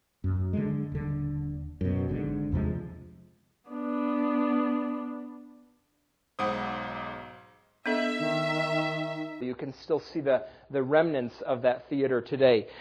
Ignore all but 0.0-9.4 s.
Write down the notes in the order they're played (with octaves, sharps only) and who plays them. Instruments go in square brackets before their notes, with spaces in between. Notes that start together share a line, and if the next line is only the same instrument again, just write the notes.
[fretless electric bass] F#2
D3 G#3
D#1 D3
F#2 B2
G#1 G#2 D3
E2 C3 F3 G#3
[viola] B3 D4
[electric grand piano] B1 G#2 D#6 [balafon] C5 F#5 B5
[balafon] B3 D4 A4 [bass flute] D#5 [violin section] E5
[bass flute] D#3 [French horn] D#4